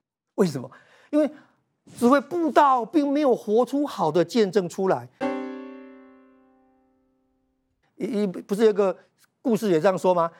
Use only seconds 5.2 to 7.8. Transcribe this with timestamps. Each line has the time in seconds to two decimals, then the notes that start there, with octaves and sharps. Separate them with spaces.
5.21 C4 D4 G4 C#5